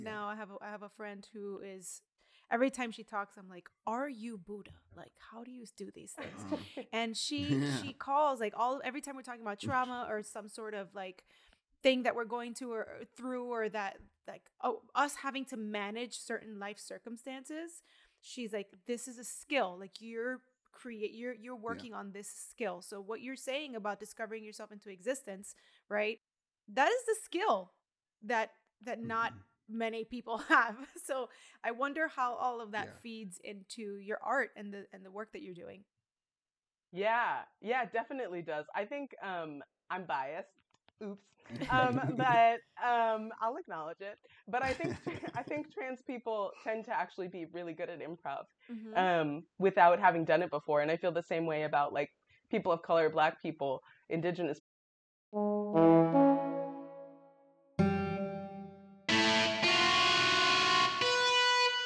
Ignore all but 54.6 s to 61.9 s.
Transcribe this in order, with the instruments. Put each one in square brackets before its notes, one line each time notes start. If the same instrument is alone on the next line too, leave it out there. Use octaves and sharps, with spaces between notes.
[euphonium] G#3
E3
C#4
[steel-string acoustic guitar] G3
[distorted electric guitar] A3 E4
F4 F#4
B4